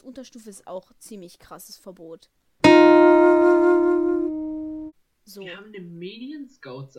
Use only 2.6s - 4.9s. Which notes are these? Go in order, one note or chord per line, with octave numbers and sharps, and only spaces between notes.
D#4 F4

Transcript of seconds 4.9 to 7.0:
So. Wir haben eine Medien-Scouts